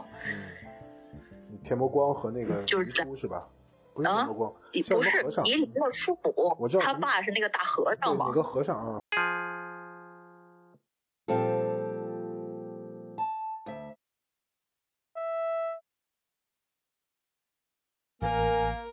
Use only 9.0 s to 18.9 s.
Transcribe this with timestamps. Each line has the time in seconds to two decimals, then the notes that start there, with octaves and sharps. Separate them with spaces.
9.12 F3 G#4
11.28 A#2 F3 G3 C4 G4 A4
13.18 A5
13.66 D2 E5
15.16 E5
18.22 A1 A#3 A#4 G#5